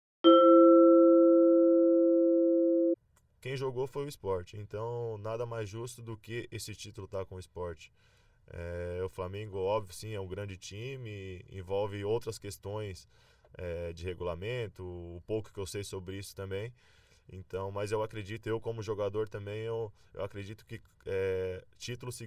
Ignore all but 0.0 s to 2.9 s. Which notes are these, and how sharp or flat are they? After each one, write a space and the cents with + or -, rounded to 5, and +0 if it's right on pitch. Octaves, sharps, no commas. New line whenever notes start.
E4 +25 C5 +5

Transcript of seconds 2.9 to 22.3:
quem jogou foi o esporte. Então, nada mais justo do que esse título estar tá com o esporte. É, o Flamengo, óbvio, sim, é um grande time, envolve outras questões é, de regulamento, o pouco que eu sei sobre isso também. Então, mas eu acredito, eu como jogador também, eu, eu acredito que é, título se